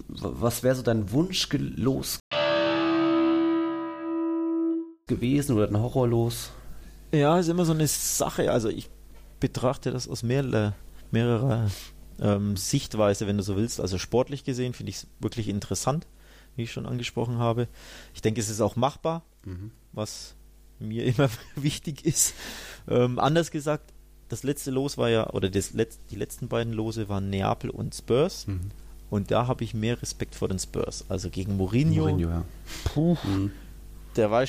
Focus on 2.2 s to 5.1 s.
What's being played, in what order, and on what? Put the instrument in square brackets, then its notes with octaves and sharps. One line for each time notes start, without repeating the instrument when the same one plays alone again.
[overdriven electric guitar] E4 D5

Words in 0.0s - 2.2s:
was wäre so dein Wunschlos